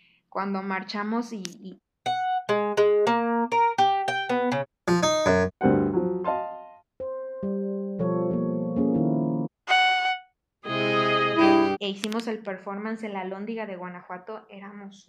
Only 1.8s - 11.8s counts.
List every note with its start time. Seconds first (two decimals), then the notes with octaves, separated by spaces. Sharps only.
2.06 F#5
2.49 G#3
2.77 G#3
3.07 A#3
3.52 A#4
3.78 G4
4.08 G5
4.29 B3
4.52 C#3
4.88 F3
5.03 D#4
5.26 F#2
5.61 D2 G2 G3 A#4 C5 F#5
5.93 F3 F#3
6.24 D#5 F5 A5 C6
7.00 C5
7.43 G3
7.99 B2 F3 A4 C#5
8.31 F3 A#3
8.76 A#3 C#4 G#4
8.93 D#3 E4 G#4
9.68 F#5
10.66 C3 G#3 E4 G#4 D#5
11.37 G2 E4 G4